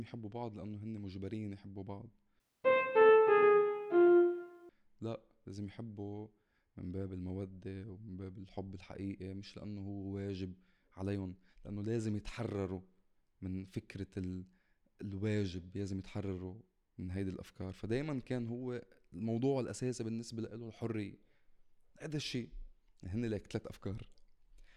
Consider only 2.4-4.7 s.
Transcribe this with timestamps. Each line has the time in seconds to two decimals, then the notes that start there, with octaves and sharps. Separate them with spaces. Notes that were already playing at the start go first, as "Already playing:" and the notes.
2.65 C5
2.96 A4
3.28 G#4
3.91 F4